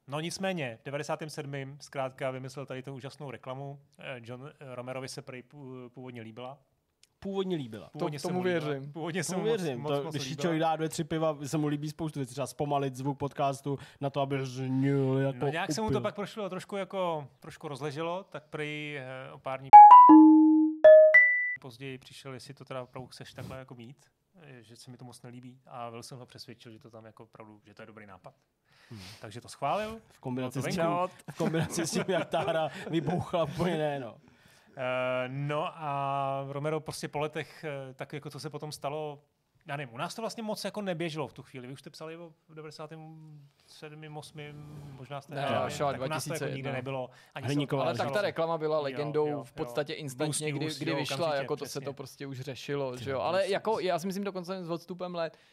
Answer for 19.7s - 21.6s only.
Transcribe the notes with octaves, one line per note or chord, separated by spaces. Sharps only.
G#5
B5
D#4
D#5
B6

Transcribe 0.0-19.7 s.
No nicméně, v 97. zkrátka vymyslel tady tu úžasnou reklamu. Eh, John Romerovi se původně líbila původně líbila. Původně to, tomu věřím. Původně tomu věřím. Moc, to, moc když člověk dá dvě, tři piva, se mu líbí spoustu věcí. Třeba zpomalit zvuk podcastu na to, aby zněl jako No nějak upil. se mu to pak prošlo, trošku jako, trošku rozleželo, tak prý eh, o pár dní